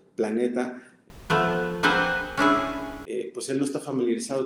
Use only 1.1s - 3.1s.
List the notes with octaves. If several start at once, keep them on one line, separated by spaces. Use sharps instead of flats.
F3 A3 B3
A#3 C4 G#4 B4 C5 F#5
C#4 D4 E4 G#4